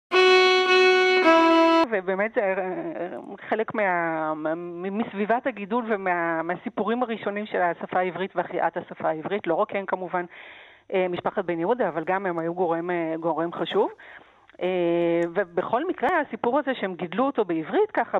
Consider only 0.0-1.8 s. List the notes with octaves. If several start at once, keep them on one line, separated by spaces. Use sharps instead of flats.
F#4
F#4
E4